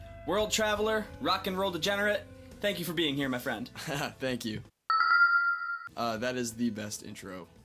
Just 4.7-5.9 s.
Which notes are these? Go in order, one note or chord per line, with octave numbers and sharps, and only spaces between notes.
E6
F6
F6